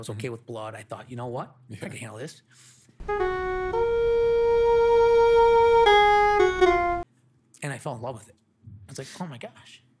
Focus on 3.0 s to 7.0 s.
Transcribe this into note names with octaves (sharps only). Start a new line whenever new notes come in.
G#4
F#4
A#4
G#4
F#4
F#4
F4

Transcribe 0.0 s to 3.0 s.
I was okay mm-hmm. with blood. I thought, you know what, I can handle this,